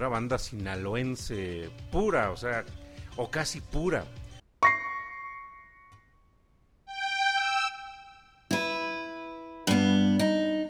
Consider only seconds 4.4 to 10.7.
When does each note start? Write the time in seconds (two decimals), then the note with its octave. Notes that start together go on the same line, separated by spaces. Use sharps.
4.63 C#6 A#6 C7
6.86 G5
7.34 E6
8.51 E4 B4
9.67 G2 B3
10.19 D#4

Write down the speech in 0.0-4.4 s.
era banda sinaloense pura, o sea, o casi pura.